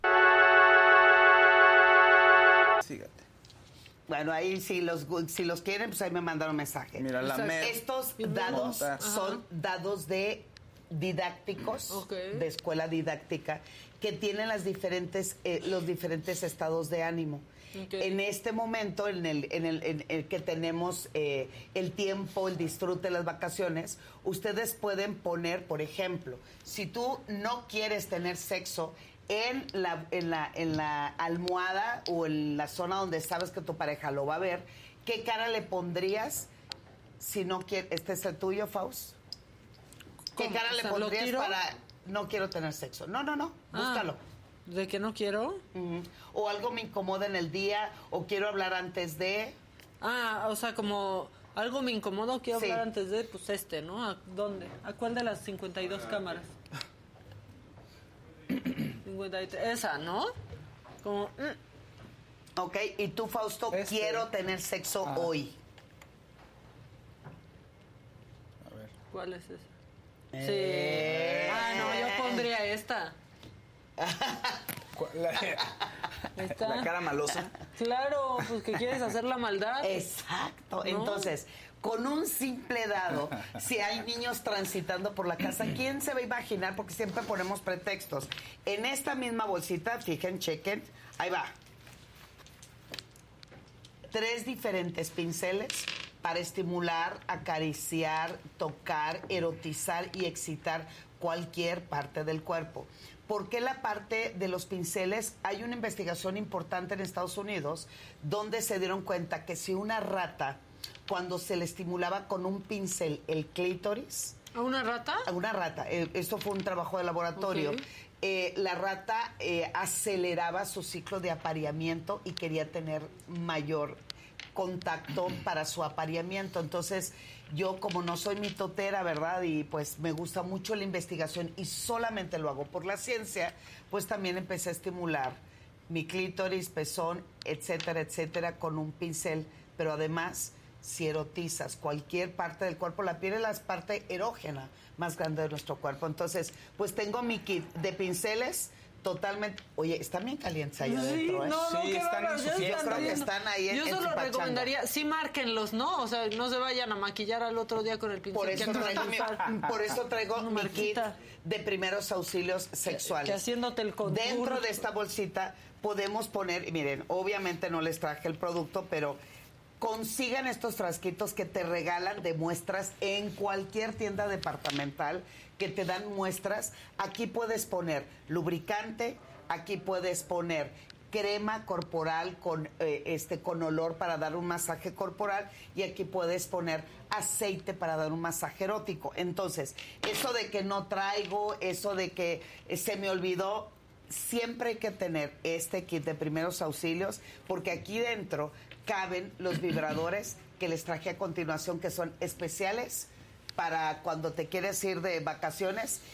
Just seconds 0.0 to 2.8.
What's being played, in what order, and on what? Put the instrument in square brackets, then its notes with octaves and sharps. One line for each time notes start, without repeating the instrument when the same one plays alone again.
[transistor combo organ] F#4 G#4 A4 C#5 E5 F#5